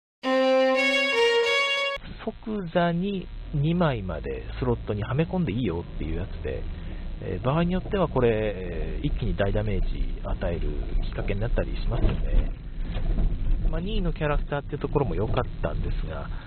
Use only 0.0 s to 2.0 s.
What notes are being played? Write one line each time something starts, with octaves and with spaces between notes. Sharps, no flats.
C4
C#5
A#4
C#5